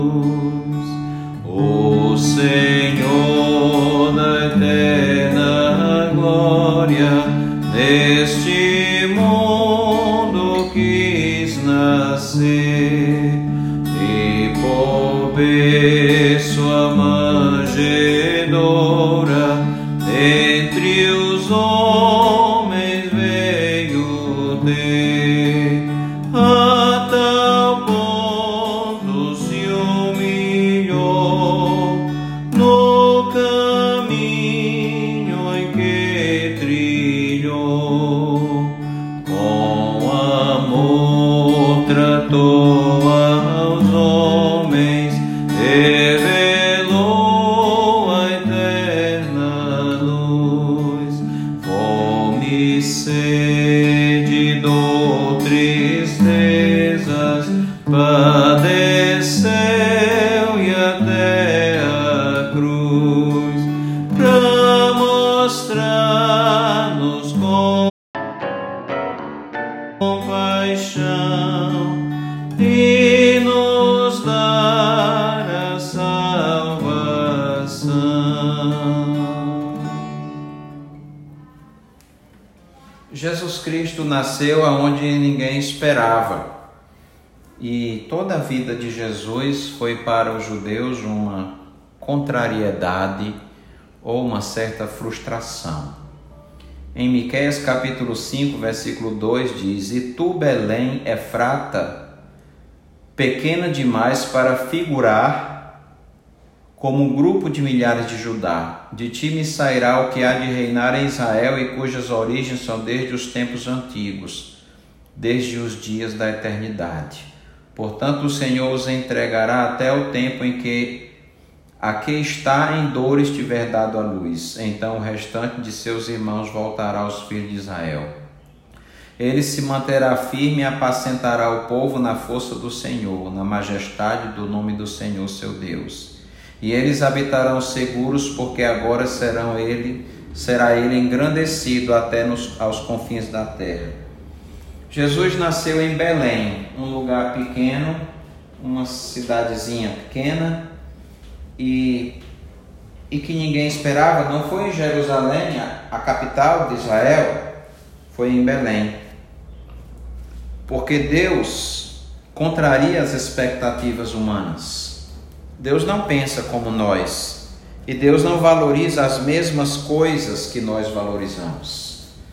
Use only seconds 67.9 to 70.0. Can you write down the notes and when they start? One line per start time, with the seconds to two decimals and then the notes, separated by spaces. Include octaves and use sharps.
68.15 G#1 C#3 E4 A5
68.40 G1 E2 B2 C4 C#4 C#5
68.88 F#2 C#3 F#3 B3 A#4 E5
69.18 D2
69.53 A#2 D3 F#5 A5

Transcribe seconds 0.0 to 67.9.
tua mãe. say